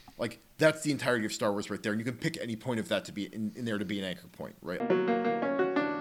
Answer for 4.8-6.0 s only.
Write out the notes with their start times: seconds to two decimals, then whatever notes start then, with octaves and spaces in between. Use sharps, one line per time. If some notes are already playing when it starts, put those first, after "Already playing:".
Already playing: B2 A#3
4.90 F#3
5.08 A#3
5.24 A#3
5.42 C#4
5.59 F#4
5.76 D4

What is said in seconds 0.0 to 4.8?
like, that's the entirety of Star Wars right there. And you can pick any point of that to be in, in there to be an anchor point, right?